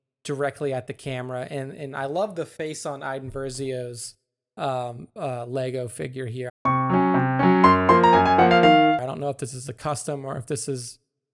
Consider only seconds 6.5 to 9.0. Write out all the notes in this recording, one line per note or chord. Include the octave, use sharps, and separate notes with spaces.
C3 C#6
F#3 C#4
C3
F#3 C#4
F#2 C6
F3 A#3 C6
A#5
F#2 G#5
G#5
F3 A#3 F#5
F5
D#3 F5